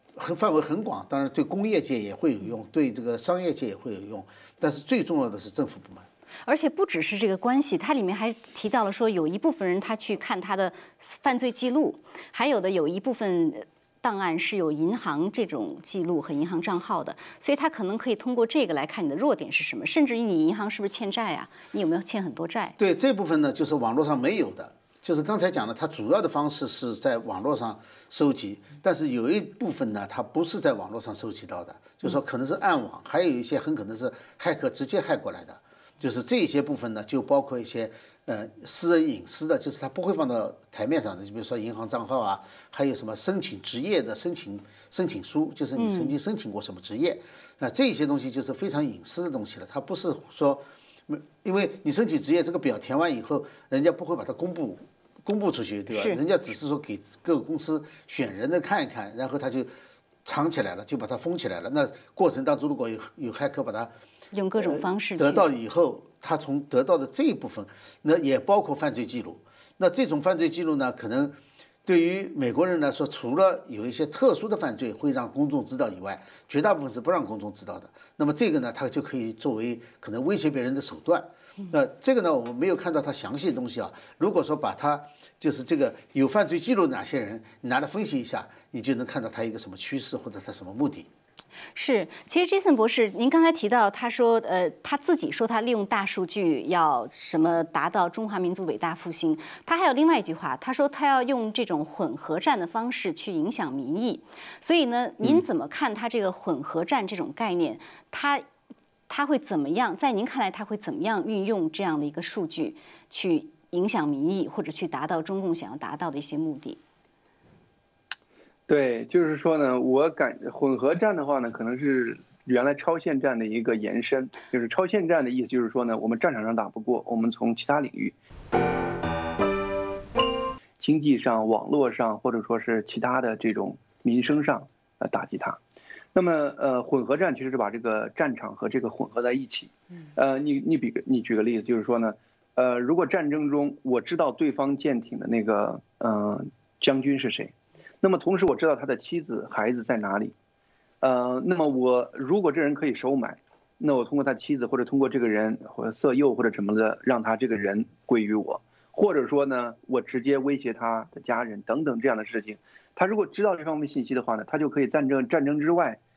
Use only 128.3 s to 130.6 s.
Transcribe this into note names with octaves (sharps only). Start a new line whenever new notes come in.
F1 F3 A#3 G4 F#5
E2
G3 D4 D5 E6
A#3 C4 C6 F7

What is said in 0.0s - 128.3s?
很范围很广，当然对工业界也会有用，对这个商业界也会有用，但是最重要的是政府部门。而且不只是这个关系，它里面还提到了说，有一部分人他去看他的犯罪记录，还有的有一部分档案是有银行这种记录和银行账号的，所以他可能可以通过这个来看你的弱点是什么，甚至于你银行是不是欠债啊？你有没有欠很多债？对这部分呢，就是网络上没有的。就是刚才讲的，它主要的方式是在网络上收集，但是有一部分呢，它不是在网络上收集到的，就是说可能是暗网，还有一些很可能是骇客直接骇过来的，就是这些部分呢，就包括一些呃私人隐私的，就是它不会放到台面上的，就比如说银行账号啊，还有什么申请职业的申请申请书，就是你曾经申请过什么职业，那这些东西就是非常隐私的东西了，它不是说，因为你申请职业这个表填完以后，人家不会把它公布。公布出去，对吧？人家只是说给各个公司选人的看一看，然后他就藏起来了，就把它封起来了。那过程当中，如果有有骇客把它用各种方式去得到了以后，他从得到的这一部分，那也包括犯罪记录。那这种犯罪记录呢，可能对于美国人来说，除了有一些特殊的犯罪会让公众知道以外，绝大部分是不让公众知道的。那么这个呢，它就可以作为可能威胁别人的手段。那这个呢，我们没有看到它详细的东西啊。如果说把它就是这个有犯罪记录的哪些人，你拿来分析一下，你就能看到它一个什么趋势或者它什么目的。是，其实 Jason 博士，您刚才提到，他说，呃，他自己说他利用大数据要什么达到中华民族伟大复兴。他还有另外一句话，他说他要用这种混合战的方式去影响民意。所以呢，您怎么看他这个混合战这种概念？他他会怎么样？在您看来，他会怎么样运用这样的一个数据去影响民意，或者去达到中共想要达到的一些目的？对，就是说呢，我感混合战的话呢，可能是原来超限战的一个延伸。就是超限战的意思，就是说呢，我们战场上打不过，我们从其他领域，